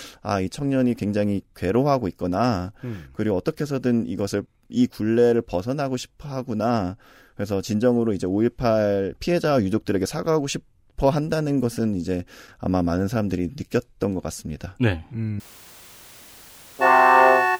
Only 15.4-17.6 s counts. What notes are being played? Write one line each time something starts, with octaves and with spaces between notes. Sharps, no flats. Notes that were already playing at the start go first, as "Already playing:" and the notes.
C3 F#4 A5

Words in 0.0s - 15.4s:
아, 이 청년이 굉장히 괴로워하고 있거나, 음. 그리고 어떻게 해서든 이것을, 이 굴레를 벗어나고 싶어 하구나. 그래서 진정으로 이제 5.18 피해자와 유족들에게 사과하고 싶 어 한다는 것은 이제 아마 많은 사람들이 느꼈던 것 같습니다. 네. 음.